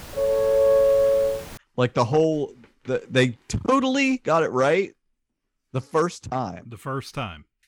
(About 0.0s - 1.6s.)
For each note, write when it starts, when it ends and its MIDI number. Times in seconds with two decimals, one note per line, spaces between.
0.16 1.39 69
0.16 1.39 73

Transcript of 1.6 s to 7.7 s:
like the whole the, they totally got it right the first time The first time.